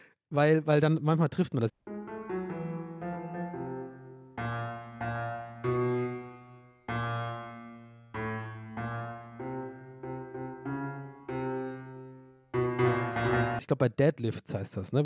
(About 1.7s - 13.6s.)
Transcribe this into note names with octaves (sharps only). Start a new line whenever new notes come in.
G#3
A3
F#3
E3
F3
E3
F3
C3
A#2
A#2
B2
A#2
A2
A#2
C3
C3
C3
C#3
C3
B2
B2
A#2
A#2
B2
A#2